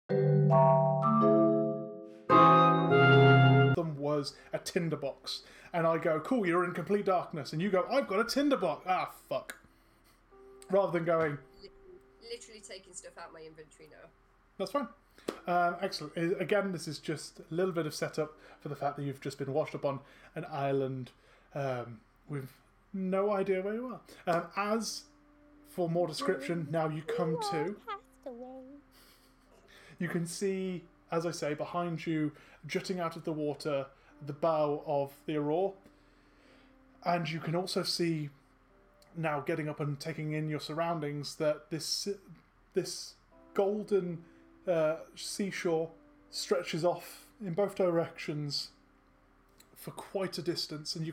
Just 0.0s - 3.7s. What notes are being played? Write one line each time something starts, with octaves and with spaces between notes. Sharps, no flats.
D3 F#3 G3 G4 B4 C5
E5 G5 A#5 C#6
A3 D6 E6
E4 G#4 C5 E5
E3 C#4 F#4 C5 D#6
C3 G#4 F5